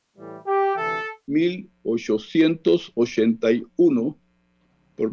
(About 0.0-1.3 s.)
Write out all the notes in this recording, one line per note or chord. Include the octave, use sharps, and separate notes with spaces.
A2 E3 G3
G4
D2 C3 E3 A4